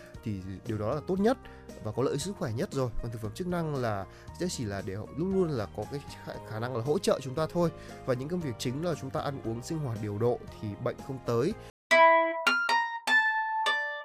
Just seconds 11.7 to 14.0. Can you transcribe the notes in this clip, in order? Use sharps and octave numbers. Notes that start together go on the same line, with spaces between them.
E4
F6
A#5
A5
D5